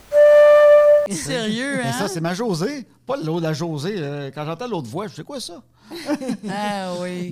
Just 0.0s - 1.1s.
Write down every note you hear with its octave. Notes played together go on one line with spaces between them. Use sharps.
D5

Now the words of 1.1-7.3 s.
Sérieux, Mais hein? ça, c'est ma Josée. Pas l'autre, la Josée. euh, quand j'entends l'autre voix, je sais quoi ça? Ah oui.